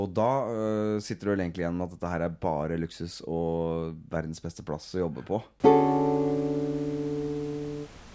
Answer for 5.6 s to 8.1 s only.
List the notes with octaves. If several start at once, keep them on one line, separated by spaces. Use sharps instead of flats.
D3 C#4 F#4 G#4 A4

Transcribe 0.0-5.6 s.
Og da uh, sitter du vel egentlig igjen med at dette her er bare luksus og verdens beste plass å jobbe på.